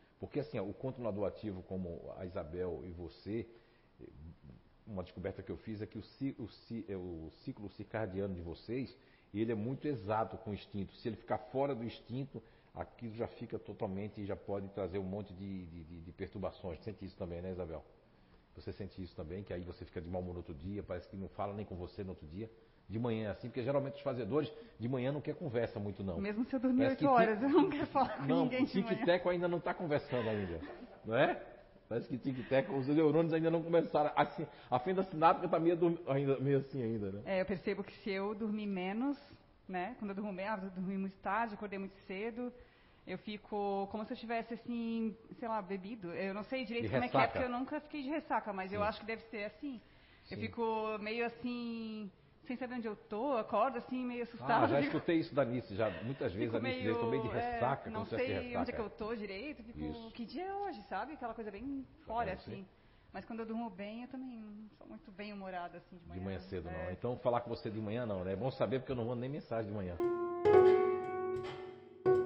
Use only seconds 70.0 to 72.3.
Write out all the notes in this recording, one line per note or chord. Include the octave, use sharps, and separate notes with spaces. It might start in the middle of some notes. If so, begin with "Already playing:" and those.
Already playing: F4
G#4
F#4
F#4